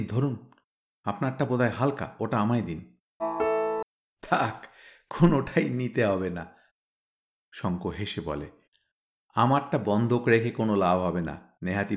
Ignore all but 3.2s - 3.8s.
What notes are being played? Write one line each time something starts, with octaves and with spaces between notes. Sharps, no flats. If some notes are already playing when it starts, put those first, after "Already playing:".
Already playing: E3 A3 E4
A4